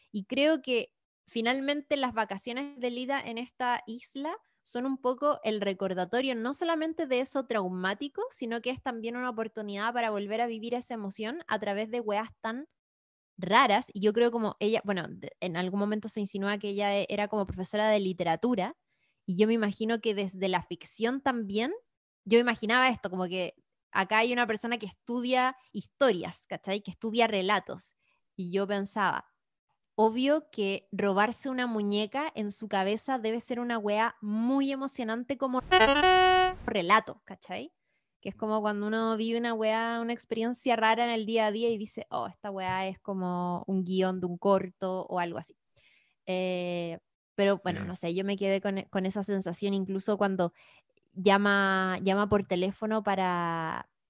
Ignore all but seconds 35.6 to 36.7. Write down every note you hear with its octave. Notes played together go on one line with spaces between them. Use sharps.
F#4
A3
C#4
D4
F#4